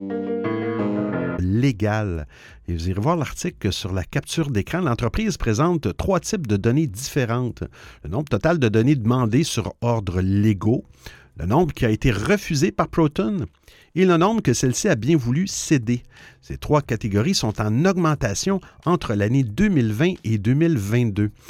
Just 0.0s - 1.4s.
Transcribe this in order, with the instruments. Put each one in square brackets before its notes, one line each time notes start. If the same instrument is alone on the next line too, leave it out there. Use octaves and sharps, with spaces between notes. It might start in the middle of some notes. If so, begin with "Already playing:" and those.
Already playing: [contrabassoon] G2
[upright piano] A#3
A#3
A2
A#3
[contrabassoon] G#2 [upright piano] B2
[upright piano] F1
[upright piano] F1 [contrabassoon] F2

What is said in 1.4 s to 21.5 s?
légal. Et vous irez voir l'article sur la capture d'écran. L'entreprise présente trois types de données différentes. Le nombre total de données demandées sur ordre légaux, le nombre qui a été refusé par Proton et le nombre que celle-ci a bien voulu céder. Ces trois catégories sont en augmentation entre l'année 2020 et 2022.